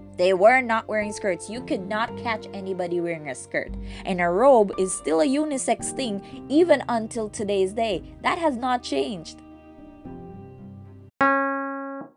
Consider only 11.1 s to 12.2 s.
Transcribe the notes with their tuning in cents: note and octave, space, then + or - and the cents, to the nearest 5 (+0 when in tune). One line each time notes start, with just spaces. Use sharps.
C#4 -25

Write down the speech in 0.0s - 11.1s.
They were not wearing skirts. You could not catch anybody wearing a skirt. And a robe is still a unisex thing even until today's day. That has not changed.